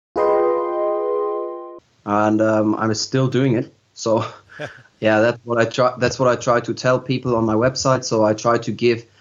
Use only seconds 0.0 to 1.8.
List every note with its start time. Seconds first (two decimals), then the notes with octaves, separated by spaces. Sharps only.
0.16 F4 G#4 B4 D#5 G5 C6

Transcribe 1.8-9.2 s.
and um, I'm still doing it. So, yeah, that's what I try. That's what I try to tell people on my website. So I try to give